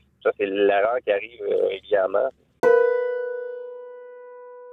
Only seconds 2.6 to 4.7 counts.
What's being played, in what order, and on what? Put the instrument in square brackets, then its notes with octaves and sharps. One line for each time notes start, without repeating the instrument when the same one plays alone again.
[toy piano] A#4 F5 [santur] B4